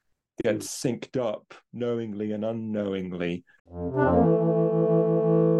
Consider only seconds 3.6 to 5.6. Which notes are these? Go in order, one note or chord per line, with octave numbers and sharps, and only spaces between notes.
F2
C3
D4
F2 C4
A#3
E3 A3
E3
A3
E3
E3
E3
E3
E3